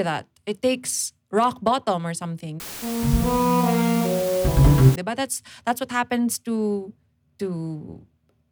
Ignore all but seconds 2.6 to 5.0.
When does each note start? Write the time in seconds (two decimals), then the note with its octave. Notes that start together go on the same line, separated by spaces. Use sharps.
2.82 A#3
3.03 D3
3.13 E3
3.23 F3 B3
3.63 A#3
4.04 F#3
4.44 D#3 E3
4.57 C#3
4.64 D3
4.78 C3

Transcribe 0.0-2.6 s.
that. It takes rock bottom or something.